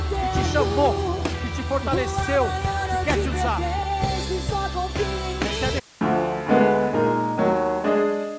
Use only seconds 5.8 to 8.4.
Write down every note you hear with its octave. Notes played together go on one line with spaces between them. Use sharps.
D2 D3 F3
D2 D3 G#3 B3
A#2 G#3 D#4 A#4
D#2 D#3 F#3
G#3 D4 G#4 D#5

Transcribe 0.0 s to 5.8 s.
que te chamou, fortaleceu, que quer te usar. Recebe